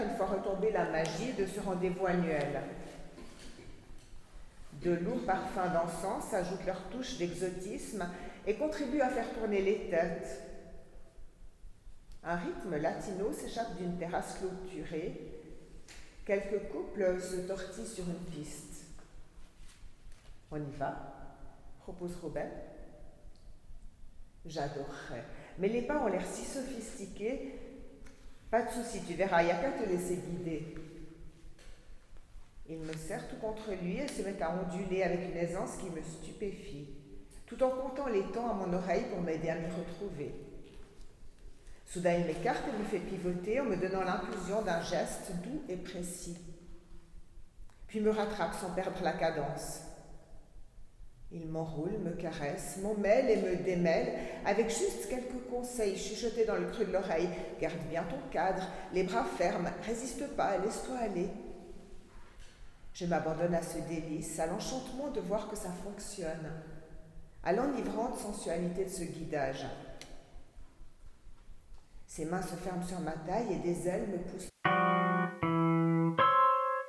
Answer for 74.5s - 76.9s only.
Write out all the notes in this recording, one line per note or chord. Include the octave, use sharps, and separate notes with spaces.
F3 G3 F#4
E3
C5 C#5 C6 E6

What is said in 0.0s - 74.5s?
une fois retombée la magie de ce rendez-vous annuel. De lourds parfums d'encens ajoutent leur touche d'exotisme et contribuent à faire tourner les têtes. Un rythme latino s'échappe d'une terrasse clôturée. Quelques couples se tortillent sur une piste. On y va propose Robert. J'adorerais. Mais les pas ont l'air si sophistiqués. Pas de souci, tu verras, il n'y a qu'à te laisser guider. Il me serre tout contre lui et se met à onduler avec une aisance qui me stupéfie, tout en comptant les temps à mon oreille pour m'aider à m'y retrouver. Soudain, il m'écarte et me fait pivoter en me donnant l'impulsion d'un geste doux et précis. Puis me rattrape sans perdre la cadence. Il m'enroule, me caresse, m'emmêle et me démêle, avec juste quelques conseils chuchotés dans le creux de l'oreille. Garde bien ton cadre, les bras fermes, résiste pas, laisse-toi aller. Je m'abandonne à ce délice, à l'enchantement de voir que ça fonctionne, à l'enivrante sensualité de ce guidage. Ses mains se ferment sur ma taille et des ailes me poussent